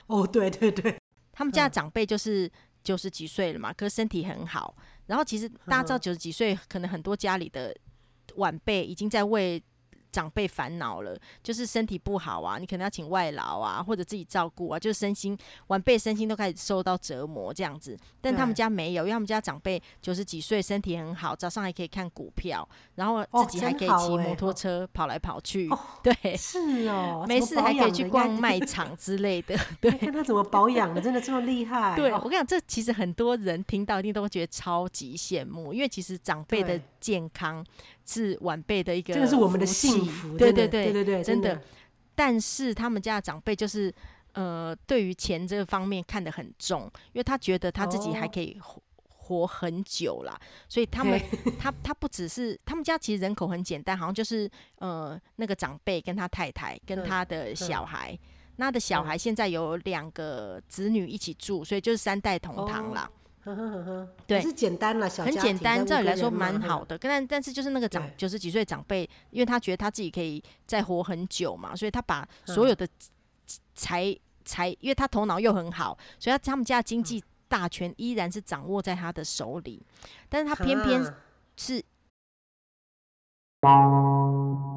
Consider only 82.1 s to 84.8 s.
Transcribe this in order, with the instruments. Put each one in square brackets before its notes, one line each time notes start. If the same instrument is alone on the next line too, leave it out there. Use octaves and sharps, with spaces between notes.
[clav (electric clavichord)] C#3